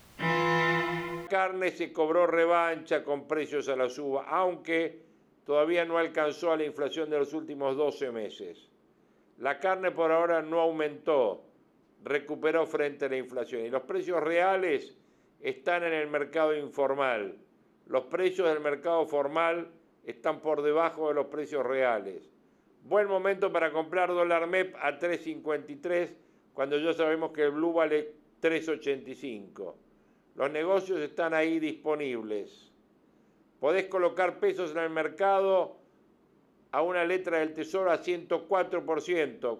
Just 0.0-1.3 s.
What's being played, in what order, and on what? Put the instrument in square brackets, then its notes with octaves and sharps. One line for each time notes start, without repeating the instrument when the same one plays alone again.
[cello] E3 F4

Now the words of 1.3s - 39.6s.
carne se cobró revancha con precios a la suba, aunque todavía no alcanzó a la inflación de los últimos 12 meses. La carne por ahora no aumentó, recuperó frente a la inflación y los precios reales están en el mercado informal. Los precios del mercado formal están por debajo de los precios reales. Buen momento para comprar dólar MEP a 3.53 cuando ya sabemos que el blue vale 3.85. Los negocios están ahí disponibles. Podés colocar pesos en el mercado a una letra del tesoro a 104%,